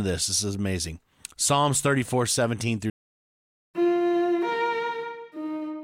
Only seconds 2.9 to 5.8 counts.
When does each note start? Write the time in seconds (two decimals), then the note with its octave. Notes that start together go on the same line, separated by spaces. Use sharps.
3.76 F4
4.46 A#4
5.35 D#4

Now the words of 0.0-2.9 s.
this. This is amazing. Psalms 34, 17 through